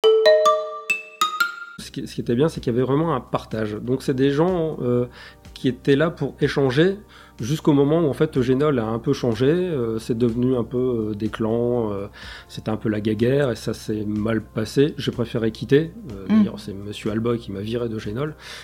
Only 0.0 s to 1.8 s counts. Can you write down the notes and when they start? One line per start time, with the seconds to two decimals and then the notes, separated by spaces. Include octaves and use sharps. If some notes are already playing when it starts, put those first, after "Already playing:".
0.04 A4
0.26 D#5
0.46 D6
0.90 E7
1.21 D#6
1.40 F6